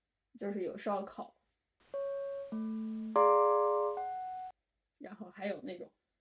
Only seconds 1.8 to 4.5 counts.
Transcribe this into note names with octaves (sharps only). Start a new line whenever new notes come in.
C#5
A3
G#4 D5 F5 A#5 C6 D6
F#5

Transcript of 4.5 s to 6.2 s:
然后还有那种